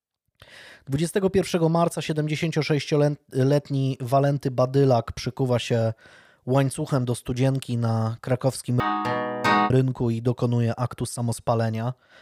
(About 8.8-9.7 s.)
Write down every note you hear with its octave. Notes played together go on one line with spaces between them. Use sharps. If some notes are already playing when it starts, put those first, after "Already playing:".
Already playing: G#3 D#4 F#4
B2
G#3 D#4 F#4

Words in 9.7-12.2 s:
rynku i dokonuje aktu samospalenia